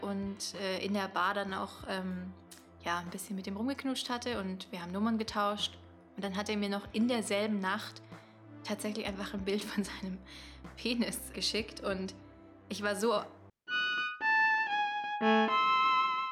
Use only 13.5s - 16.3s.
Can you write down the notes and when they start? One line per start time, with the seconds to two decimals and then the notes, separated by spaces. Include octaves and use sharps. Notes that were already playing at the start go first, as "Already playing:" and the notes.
13.69 D#6 F#6
14.22 A5
14.69 G#5
15.21 A3 G#5
15.50 C6 E6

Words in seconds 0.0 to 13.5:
und äh, in der Bar dann auch ähm, ja, ein bisschen mit ihm rumgeknutscht hatte und wir haben Nummern getauscht. Und dann hat er mir noch in derselben Nacht tatsächlich einfach ein Bild von seinem Penis geschickt und ich war so